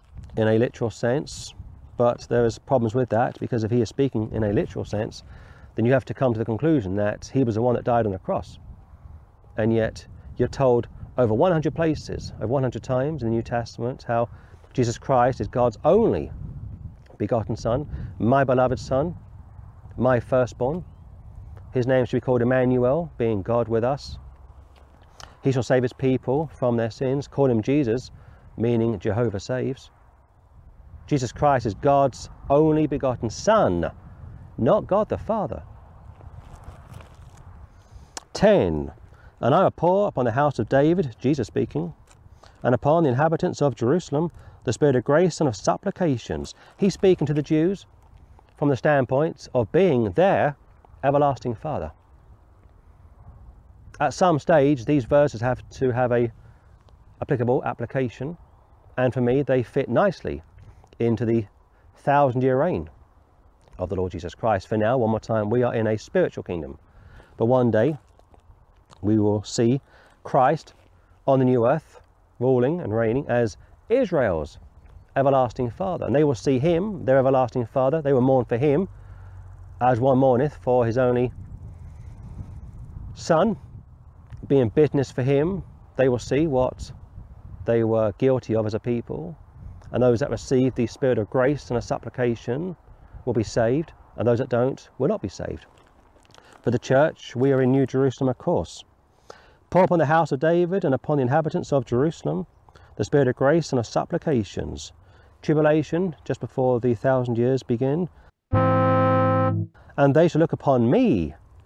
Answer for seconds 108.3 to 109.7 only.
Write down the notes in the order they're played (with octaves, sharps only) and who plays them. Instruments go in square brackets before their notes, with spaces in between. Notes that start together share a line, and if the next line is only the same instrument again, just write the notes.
[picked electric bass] G#2 E3 [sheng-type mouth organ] C4